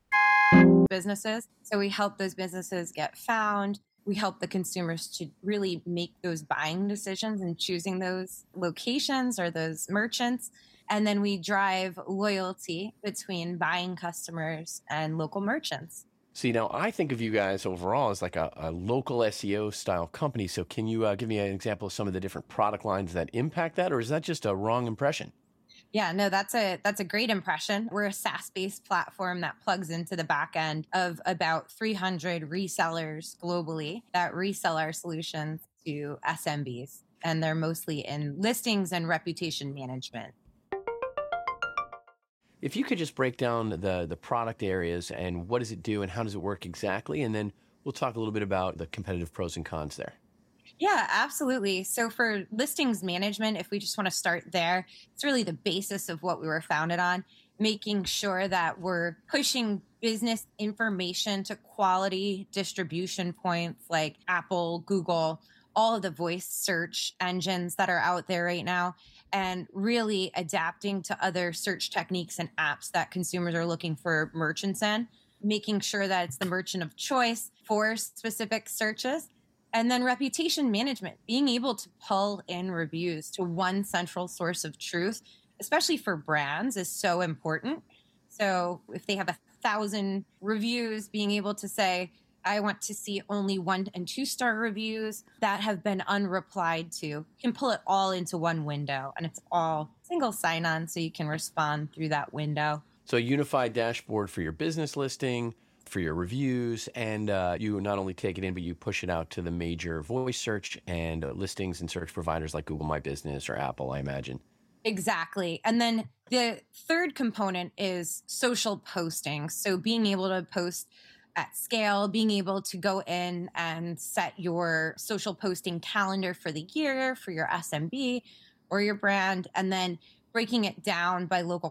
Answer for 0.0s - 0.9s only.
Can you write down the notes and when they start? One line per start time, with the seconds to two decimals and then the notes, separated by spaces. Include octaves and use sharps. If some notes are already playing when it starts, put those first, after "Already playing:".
0.12 G#5 C6
0.52 F3 G3 C4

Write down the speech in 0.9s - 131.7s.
businesses. So, we help those businesses get found. We help the consumers to really make those buying decisions and choosing those locations or those merchants. And then we drive loyalty between buying customers and local merchants. See, now I think of you guys overall as like a, a local SEO style company. So, can you uh, give me an example of some of the different product lines that impact that, or is that just a wrong impression? Yeah, no, that's a that's a great impression. We're a SaaS-based platform that plugs into the back end of about 300 resellers globally that resell our solutions to SMBs, and they're mostly in listings and reputation management. If you could just break down the the product areas and what does it do and how does it work exactly, and then we'll talk a little bit about the competitive pros and cons there. Yeah, absolutely. So for listings management, if we just want to start there, it's really the basis of what we were founded on, making sure that we're pushing business information to quality distribution points like Apple, Google, all of the voice search engines that are out there right now and really adapting to other search techniques and apps that consumers are looking for merchants in, making sure that it's the merchant of choice for specific searches. And then reputation management, being able to pull in reviews to one central source of truth, especially for brands, is so important. So if they have a thousand reviews, being able to say, I want to see only one and two star reviews that have been unreplied to. Can pull it all into one window and it's all single sign on so you can respond through that window. So, a unified dashboard for your business listing, for your reviews, and uh, you not only take it in, but you push it out to the major voice search and uh, listings and search providers like Google My Business or Apple, I imagine. Exactly. And then the third component is social posting. So, being able to post at scale, being able to go in and set your social posting calendar for the year for your SMB or your brand, and then breaking it down by local